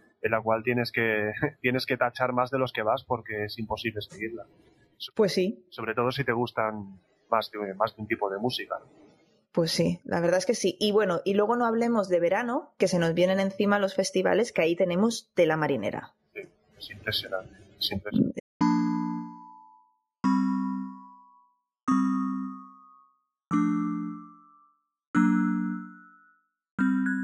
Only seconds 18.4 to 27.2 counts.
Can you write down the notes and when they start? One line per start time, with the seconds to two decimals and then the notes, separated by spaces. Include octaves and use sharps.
18.61 F3 A#3 D4 A5 B5
20.24 G3 C4 B5 C#6
21.88 G3 C4 C#6 D#6
23.51 F3 A3 D4 D6 E6
25.15 F#3 A#3 D4 E6 F#6
26.79 G3 C4 F6 G6
27.06 F#6 G#6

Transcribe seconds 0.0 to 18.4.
en la cual tienes que, tienes que tachar más de los que vas porque es imposible seguirla. Pues sí, Sobre todo si te gustan más de, más de un tipo de música. pues sí, la verdad es que sí. Y bueno, y luego no hablemos de verano, que se nos vienen encima los festivales, que ahí tenemos tela marinera. Sí, es impresionante. Es impresionante.